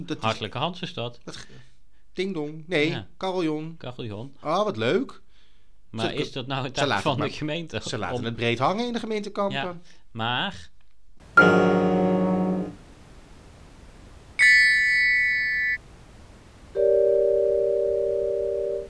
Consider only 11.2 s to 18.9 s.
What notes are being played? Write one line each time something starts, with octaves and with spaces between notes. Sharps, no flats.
A#1 G#2 D#3 F#3 F6
A6 B6 C#7
G4 A#4 C#5 D5